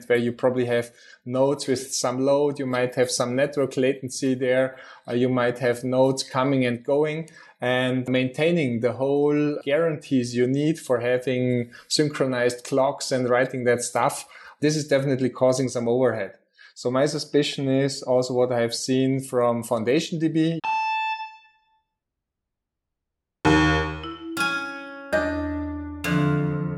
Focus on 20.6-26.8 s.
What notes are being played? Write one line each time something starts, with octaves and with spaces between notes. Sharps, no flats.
A5
D#2
E4
C#4 G#5
E2 D4 D#5 D6 D#6
F2 D3 E3 D4